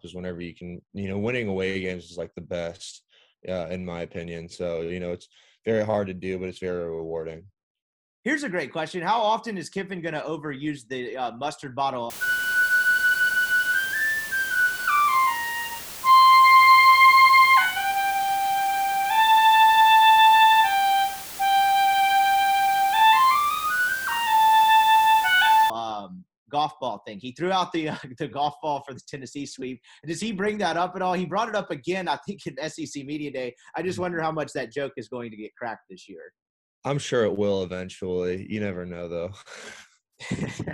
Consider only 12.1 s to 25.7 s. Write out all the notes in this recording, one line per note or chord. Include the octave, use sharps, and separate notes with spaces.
F#6
G6
A6
G6
F#6
F#6
D6
C6
A#5
C6
F#5
G5
G5
G5
A5
G5
G5
A5
C6
D6
D#6
F#6
G6
A#5
A5
F#5
A5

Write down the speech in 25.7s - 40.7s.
um, golf ball thing? He threw out the uh, the golf ball for the Tennessee sweep. Does he bring that up at all? He brought it up again, I think, in SEC media day. I just wonder how much that joke is going to get cracked this year. I'm sure it will eventually. You never know, though.